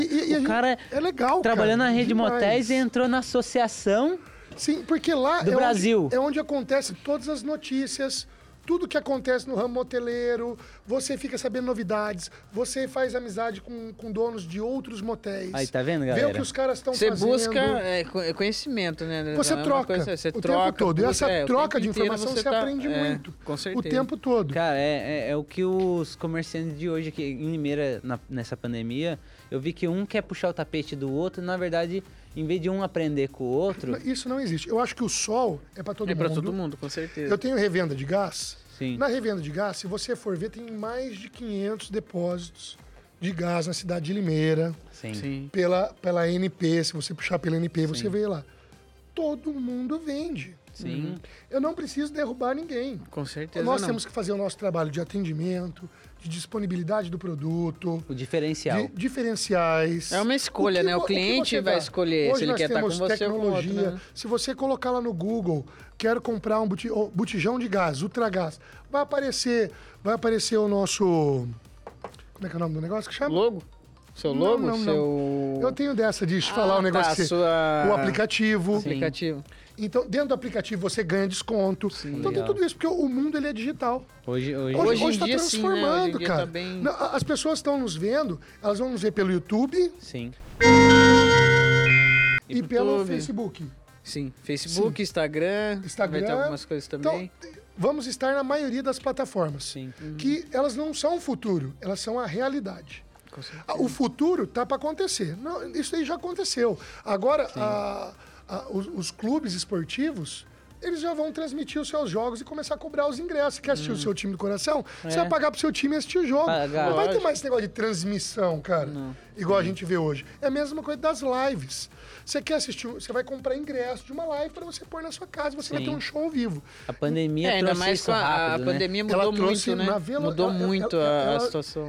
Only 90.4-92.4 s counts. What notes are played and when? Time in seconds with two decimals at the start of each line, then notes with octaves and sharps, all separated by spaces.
90.61 G1 C4 A#4 G6 A#6 C7
90.89 F6 F#6 G7
91.34 C3 B6
91.86 C7 D7 D#7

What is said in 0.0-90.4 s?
e- e o gente- cara é legal, trabalhando cara, na rede de demais. motéis e entrou na associação. Sim, porque lá Do é, Brasil. Onde, é onde acontecem todas as notícias, tudo que acontece no ramo moteleiro, você fica sabendo novidades, você faz amizade com, com donos de outros motéis. Aí, tá vendo, Vê galera? o que os caras estão Você fazendo. busca é, é conhecimento, né? Você É troca coisa- você o troca, tempo todo. E essa é, troca de informação você você tá- aprende é, muito. Com certeza. O tempo todo. Cara, é, é, é o que os comerciantes de hoje aqui em Limeira, na- nessa pandemia, eu vi que um quer puxar o tapete do outro, na verdade, em vez de um aprender com o outro, Isso não existe. Eu acho que o sol é para todo É mundo. pra todo mundo, com certeza. Eu tenho revenda de gás. sim. Na revenda de gás, se você for ver, tem mais de 500 depósitos de gás na cidade de Limeira. Sim. Sim. pela, pela NP, se você puxar pela NP, você vê lá. Todo mundo vende. Sim. Eu não preciso derrubar ninguém. Com certeza Nós não. temos que fazer o nosso trabalho de atendimento, de disponibilidade do produto, O diferencial. de diferenciais. É uma escolha, que né? O cliente você vai escolher Hoje se ele nós quer estar com temos você ou com outro, tecnologia. né? Se você colocar lá no Google, quero comprar um oh, botijão de gás, ultragás, vai aparecer, vai aparecer o nosso como é que é o nome do negócio que chama? Logo? Seu Não, logo? não, não. seu... Eu tenho dessa de falar Ah, um negócio tá, sua- o aplicativo. aplicativo. Então, dentro do aplicativo você ganha desconto. então tem Legal. tudo isso, porque o mundo ele é digital. Hoje, hoje, Hoje, Hoje em hoje tá dia, sim, né? transformando, dia cara. tá bem- Não, as pessoas estão nos vendo, elas vão nos ver pelo YouTube sim.